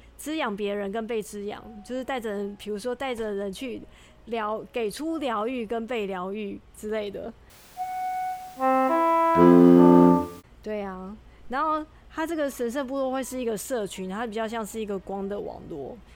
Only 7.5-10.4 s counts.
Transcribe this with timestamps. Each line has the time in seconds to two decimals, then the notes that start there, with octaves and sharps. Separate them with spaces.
7.79 F#5
8.59 C4
8.89 E4
9.37 F2
9.77 D4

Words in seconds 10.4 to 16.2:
对啊，然后。它这个神圣部落会是一个社群，它比较像是一个光的网络，